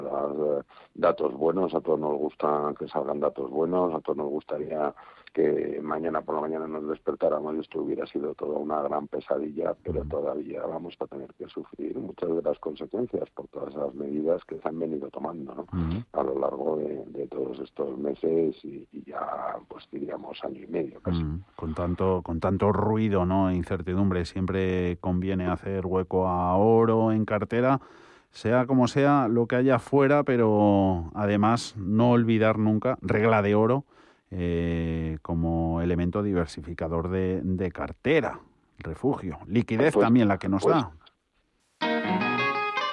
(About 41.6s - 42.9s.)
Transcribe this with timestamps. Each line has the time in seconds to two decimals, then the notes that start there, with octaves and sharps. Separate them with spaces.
41.82 A#3 D#4
42.04 G#2 F#3
42.21 B2 G#4
42.38 G#4 C#5
42.55 G#4
42.77 C5 D5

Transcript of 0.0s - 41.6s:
los datos buenos, a todos nos gusta que salgan datos buenos, a todos nos gustaría que mañana por la mañana nos despertáramos y esto hubiera sido toda una gran pesadilla, pero todavía vamos a tener que sufrir muchas de las consecuencias por todas las medidas que se han venido tomando ¿no? a lo largo de, todos estos meses y, ya pues diríamos año y medio casi. Con tanto con tanto ruido, no, incertidumbre, siempre conviene hacer hueco a oro en cartera sea como sea lo que haya fuera, pero además no olvidar nunca, regla de oro, eh, como elemento diversificador de, cartera, refugio. Liquidez pues, también la que nos pues, da.